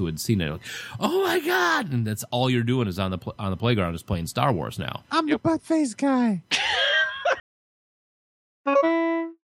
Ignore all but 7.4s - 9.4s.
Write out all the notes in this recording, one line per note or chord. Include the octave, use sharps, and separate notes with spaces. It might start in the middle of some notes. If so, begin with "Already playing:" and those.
C#4
C#5
E4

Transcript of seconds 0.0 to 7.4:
had seen it, like, oh my god, and that's all you're doing is on the pl- on the playground is playing Star Wars now. I'm the butt face guy.